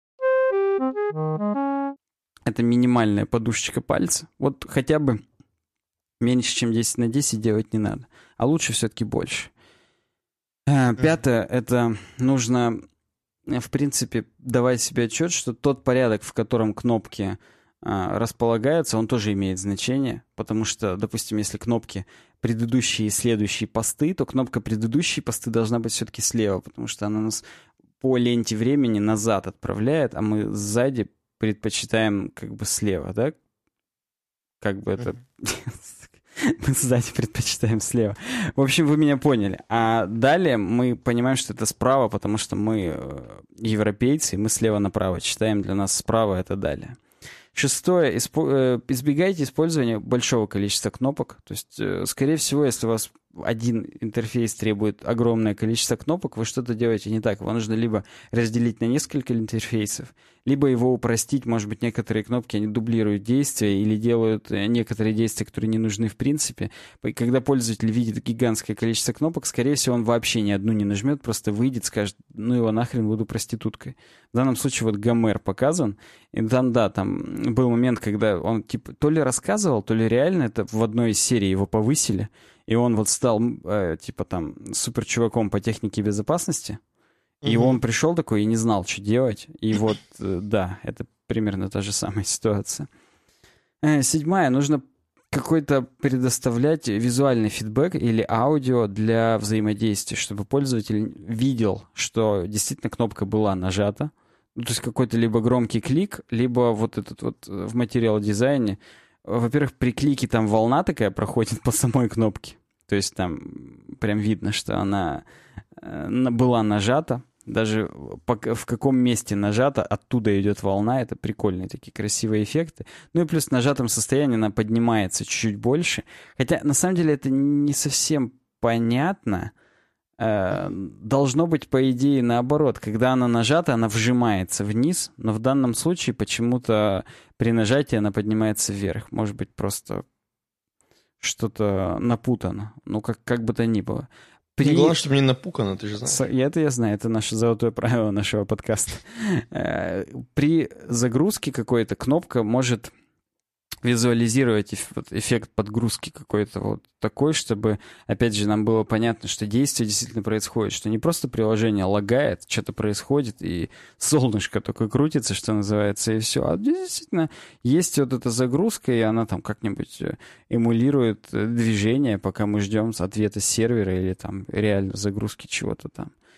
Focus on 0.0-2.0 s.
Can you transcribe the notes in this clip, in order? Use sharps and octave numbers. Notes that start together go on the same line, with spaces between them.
C5
G4
C4
G#4
D#3
G#3
C#4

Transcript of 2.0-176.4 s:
это минимальная подушечка пальца. Вот хотя бы меньше, чем 10 на 10 делать не надо. А лучше все-таки больше. Э, пятое— это нужно, э, в принципе, давать себе отчет, что тот порядок, в котором кнопки а, располагаются, он тоже имеет значение, потому что, допустим, если кнопки предыдущие и следующие посты, то кнопка предыдущие посты должна быть все-таки слева, потому что она нас по ленте времени назад отправляет, а мы сзади предпочитаем как бы слева, да? Как бы это... Мы сзади предпочитаем слева. В общем, вы меня поняли. А далее мы понимаем, что это справа, потому что мы э, европейцы, и мы слева направо читаем. Для нас справа это далее. Шестое. Э, избегайте использования большого количества кнопок. То есть, э, скорее всего, если у вас один интерфейс требует огромное количество кнопок, вы что-то делаете не так. Вам нужно либо разделить на несколько интерфейсов, либо его упростить. Может быть, некоторые кнопки они дублируют действия или делают э, некоторые действия, которые не нужны в принципе. Когда пользователь видит гигантское количество кнопок, скорее всего, он вообще ни одну не нажмет, просто выйдет, скажет, ну его нахрен буду проституткой. В данном случае вот Гомер показан, и там, да, там был момент, когда он типа то ли рассказывал, то ли реально это в одной из серий его повысили, и он вот стал, э, типа, там, супер чуваком по технике безопасности, и угу. он пришел такой и не знал, что делать. И вот, э, да, это примерно та же самая ситуация. Э, седьмая, нужно какой-то предоставлять визуальный фидбэк или аудио для взаимодействия, чтобы пользователь видел, что действительно кнопка была нажата. Ну, то есть какой-то либо громкий клик, либо вот этот вот в материал дизайне во-первых, при клике там волна такая проходит по самой кнопке. То есть там прям видно, что она э, была нажата. Даже в каком месте нажато, оттуда идет волна, это прикольные такие красивые эффекты. Ну и плюс в нажатом состоянии она поднимается чуть-чуть больше. Хотя на самом деле это не совсем понятно. Э, должно быть, по идее, наоборот. Когда она нажата, она вжимается вниз, но в данном случае почему-то при нажатии она поднимается вверх. Может быть, просто что-то напутано. Ну, как, как бы то ни было. При... Главное, чтобы не напукано, ты же знаешь. Это я знаю, это наше золотое правило нашего подкаста. Э, при загрузке какой-то кнопка может визуализировать эффект подгрузки какой-то вот такой, чтобы, опять же, нам было понятно, что действие действительно происходит, что не просто приложение лагает, что-то происходит, и солнышко только крутится, что называется, и все. А действительно есть вот эта загрузка, и она там как-нибудь э, эмулирует э, движение, пока мы ждем ответа сервера или там реально загрузки чего-то там.